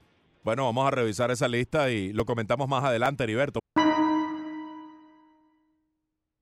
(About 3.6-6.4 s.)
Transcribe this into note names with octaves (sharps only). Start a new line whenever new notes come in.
D#4 B5